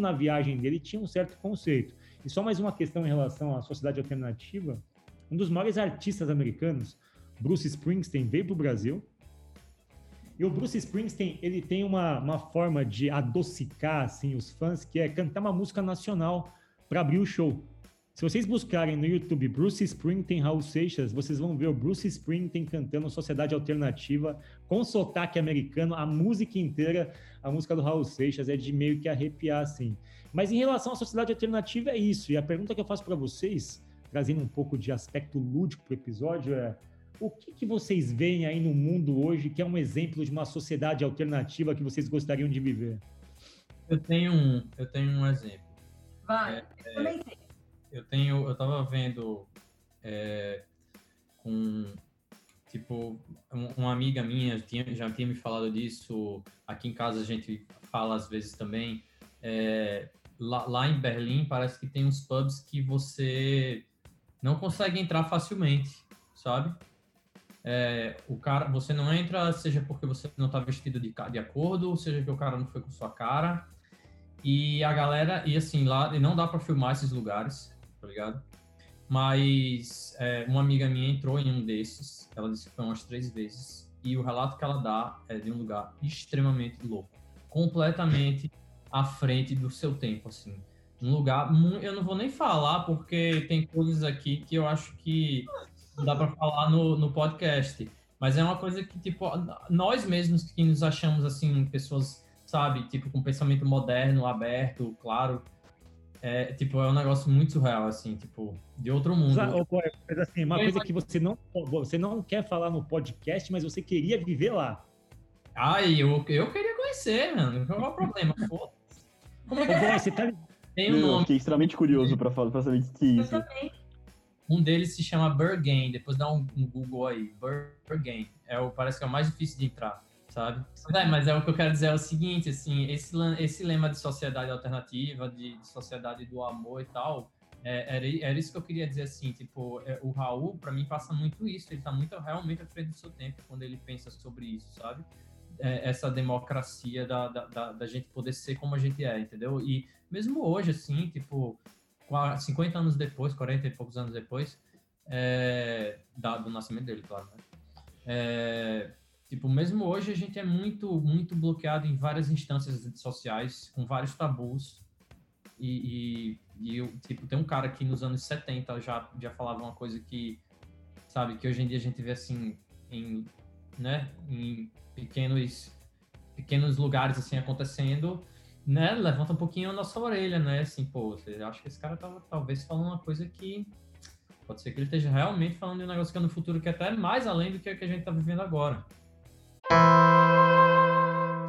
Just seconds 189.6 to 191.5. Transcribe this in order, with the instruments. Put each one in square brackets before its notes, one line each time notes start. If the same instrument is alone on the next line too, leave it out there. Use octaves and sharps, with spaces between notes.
[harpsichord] E3 [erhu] C5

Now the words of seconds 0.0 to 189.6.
na viagem dele tinha um certo conceito. E só mais uma questão em relação à sociedade alternativa, um dos maiores artistas americanos, Bruce Springsteen, veio para o Brasil. E o Bruce Springsteen, ele tem uma, uma forma de adocicar assim, os fãs, que é cantar uma música nacional para abrir o show. Se vocês buscarem no YouTube Bruce Springsteen Raul Seixas, vocês vão ver o Bruce Springsteen cantando Sociedade Alternativa com sotaque americano, a música inteira, a música do Raul Seixas é de meio que arrepiar assim. Mas em relação à Sociedade Alternativa é isso. E a pergunta que eu faço para vocês, trazendo um pouco de aspecto lúdico para o episódio, é o que, que vocês veem aí no mundo hoje que é um exemplo de uma sociedade alternativa que vocês gostariam de viver? Eu tenho um, eu tenho um exemplo. Vai, é, eu também tenho eu tenho, eu tava vendo é, com tipo uma amiga minha tinha, já tinha me falado disso. Aqui em casa a gente fala às vezes também. É, lá, lá em Berlim parece que tem uns pubs que você não consegue entrar facilmente, sabe? É, o cara, você não entra, seja porque você não está vestido de, de acordo, seja que o cara não foi com sua cara. E a galera, e assim, lá não dá para filmar esses lugares tá ligado? Mas é, uma amiga minha entrou em um desses, ela disse que foi umas três vezes, e o relato que ela dá é de um lugar extremamente louco, completamente à frente do seu tempo, assim. Um lugar, eu não vou nem falar, porque tem coisas aqui que eu acho que não dá para falar no, no podcast, mas é uma coisa que, tipo, nós mesmos que nos achamos, assim, pessoas, sabe, tipo, com pensamento moderno, aberto, claro, é, tipo, é um negócio muito surreal, assim, tipo, de outro mundo. Mas, assim, uma coisa que você não, você não quer falar no podcast, mas você queria viver lá. Ai, eu, eu queria conhecer, mano. Qual é o problema? Como é que é? Você tá... Tem um nome. Fiquei extremamente curioso pra, pra saber o que é isso. Um deles se chama Bergen, depois dá um, um Google aí. Bergen. É o, parece que é o mais difícil de entrar sabe? É, mas é o que eu quero dizer é o seguinte, assim, esse, esse lema de sociedade alternativa, de, de sociedade do amor e tal, é, era, era isso que eu queria dizer, assim, tipo, é, o Raul, para mim, passa muito isso, ele tá muito, realmente à frente do seu tempo quando ele pensa sobre isso, sabe? É, essa democracia da, da, da, da, gente poder ser como a gente é, entendeu? E mesmo hoje, assim, tipo, 50 anos depois, 40 e poucos anos depois, é, da, do nascimento dele, claro, né? É, Tipo, mesmo hoje a gente é muito, muito bloqueado em várias instâncias sociais, com vários tabus. E, e, e tipo, tem um cara que nos anos 70 já, já falava uma coisa que, sabe, que hoje em dia a gente vê assim, em, né, em pequenos, pequenos lugares assim acontecendo, né, levanta um pouquinho a nossa orelha, né, assim, pô, você acha que esse cara tava talvez falando uma coisa que pode ser que ele esteja realmente falando de um negócio que é no futuro que é até mais além do que, a gente tá vivendo agora.